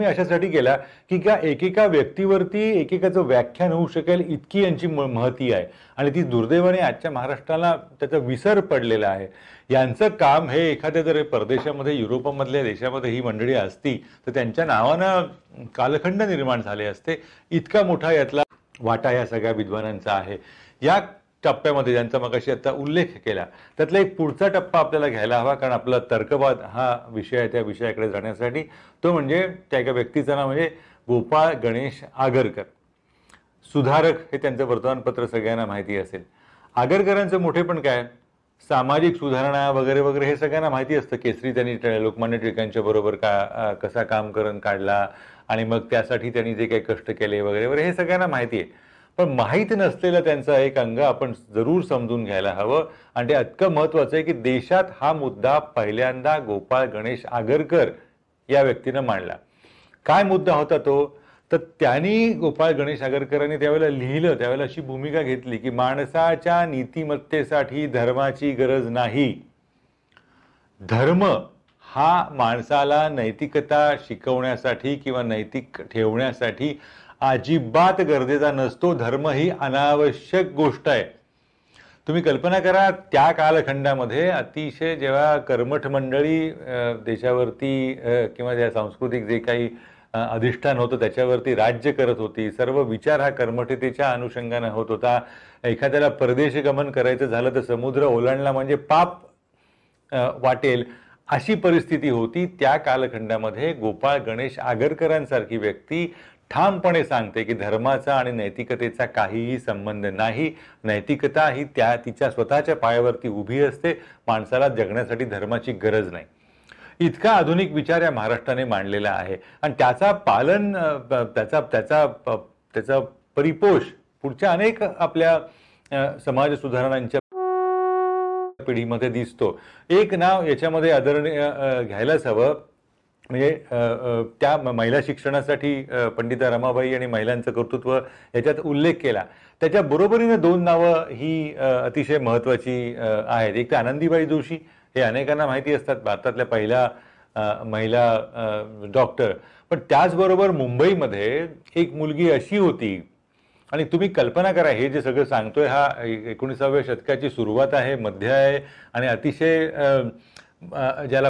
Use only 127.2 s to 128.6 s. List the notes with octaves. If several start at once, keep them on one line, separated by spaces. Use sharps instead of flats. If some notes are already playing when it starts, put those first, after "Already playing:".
F#4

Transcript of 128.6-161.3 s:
पिढीमध्ये दिसतो. एक नाव याच्यामध्ये आदरणीय घ्यायलाच हवं. म्हणजे त्या महिला शिक्षणासाठी पंडिता रमाबाई आणि महिलांचं कर्तृत्व याच्यात उल्लेख केला. त्याच्या बरोबरीने दोन नावं ही अतिशय महत्त्वाची आहेत. एक तर आनंदीबाई जोशी. हे अनेकांना माहिती असतात. भारतातल्या पहिल्या महिला डॉक्टर. पण त्याचबरोबर मुंबईमध्ये एक मुलगी अशी होती आणि तुम्ही कल्पना करा हे जे सगळं सांगतोय हा एकोणीसाव्या शतकाची सुरुवात आहे मध्य आहे आणि अतिशय ज्याला